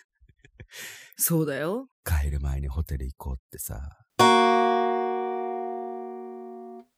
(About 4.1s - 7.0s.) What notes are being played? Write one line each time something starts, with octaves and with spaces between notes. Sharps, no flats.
A#3 F#4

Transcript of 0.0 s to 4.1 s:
そうだよ。帰る前にホテル行こうってさ、